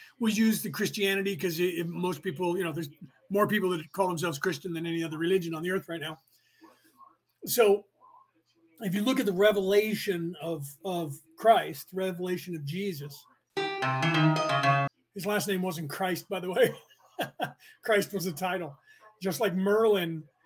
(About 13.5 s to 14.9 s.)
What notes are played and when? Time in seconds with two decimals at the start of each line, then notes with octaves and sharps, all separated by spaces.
13.57 G4
13.82 C3
14.02 E3
14.14 D#3
14.36 D#5
14.49 C#3
14.63 C#3